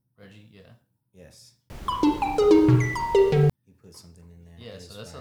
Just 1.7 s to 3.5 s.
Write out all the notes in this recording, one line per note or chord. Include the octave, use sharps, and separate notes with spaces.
B5
D4
G5
G#4
D#4
B2
B6
A#5
G4
D3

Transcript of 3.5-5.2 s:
He put something in there. Yeah, It so that's fire.